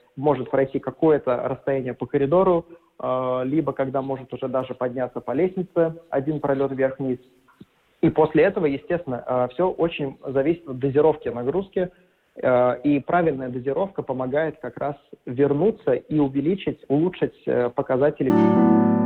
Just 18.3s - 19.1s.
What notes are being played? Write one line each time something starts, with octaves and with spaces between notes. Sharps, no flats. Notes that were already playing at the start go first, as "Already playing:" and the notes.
Already playing: A2 F#3 D4
A2 B3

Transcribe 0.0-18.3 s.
может пройти какое-то расстояние по коридору, э, либо когда может уже даже подняться по лестнице один пролет вверх-вниз. И после этого, естественно, э, все очень зависит от дозировки нагрузки, э, и правильная дозировка помогает как раз вернуться и увеличить, улучшить показатели